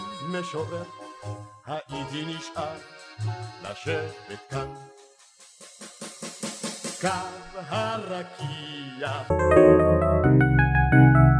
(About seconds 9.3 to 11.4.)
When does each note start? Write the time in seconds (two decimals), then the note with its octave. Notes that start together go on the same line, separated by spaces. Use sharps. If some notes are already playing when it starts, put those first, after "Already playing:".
Already playing: E2 D#3 F#3 A4 C#5
9.39 C5
9.51 D#5
9.56 E2 D#3 F#3 C#5
9.79 D#5
10.02 E5
10.24 C2 C3 D#3 F#5
10.41 F#5
10.59 G#5
10.75 G#5
10.92 C2 C3 D#3 F#5
11.15 E5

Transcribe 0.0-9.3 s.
משורר, הייתי נשאר לשבת כאן. קו הרקיע